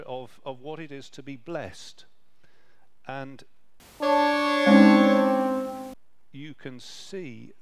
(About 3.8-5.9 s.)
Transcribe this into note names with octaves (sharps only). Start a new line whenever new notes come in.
D4 C#5
G#3 C4 C#4 D#4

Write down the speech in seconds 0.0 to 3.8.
of, of what it is to be blessed. And